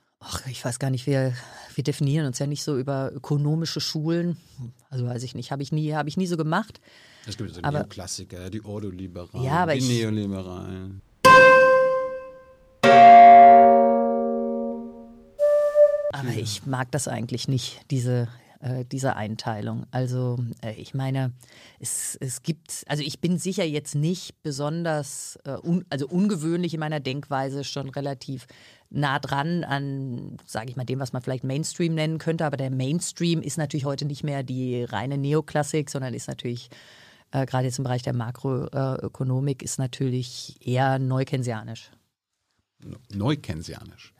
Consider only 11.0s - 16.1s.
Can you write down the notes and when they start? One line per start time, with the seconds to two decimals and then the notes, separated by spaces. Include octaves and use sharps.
11.25 C5
12.83 A#3 G4 C#5 F5
15.40 D5